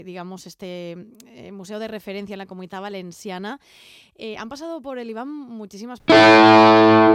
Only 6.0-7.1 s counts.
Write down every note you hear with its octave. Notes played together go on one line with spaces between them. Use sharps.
E4 A4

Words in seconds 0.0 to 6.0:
digamos, este eh, museo de referencia en la comunidad valenciana, han pasado por el IBAM muchísimas